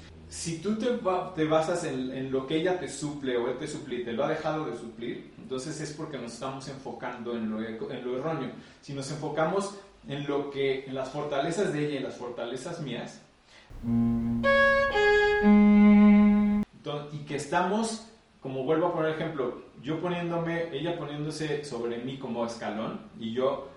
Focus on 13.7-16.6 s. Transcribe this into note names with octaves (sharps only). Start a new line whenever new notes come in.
A#2
C#5
G#4
G#3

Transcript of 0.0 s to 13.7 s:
Si tú te, te basas en, lo que ella te suple o él te suple y te lo ha dejado de suplir, entonces es porque nos estamos enfocando en lo, en lo erróneo. Si nos enfocamos en lo que, en las fortalezas de ella y las fortalezas mías,